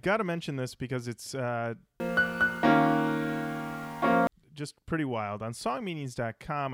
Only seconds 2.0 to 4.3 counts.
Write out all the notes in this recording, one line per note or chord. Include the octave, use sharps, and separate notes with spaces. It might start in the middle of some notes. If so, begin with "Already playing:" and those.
Already playing: F3 A#3
F#6
F#6
D#3 A#3 C#4 F4
F3 A#3 C#4 F4 C#6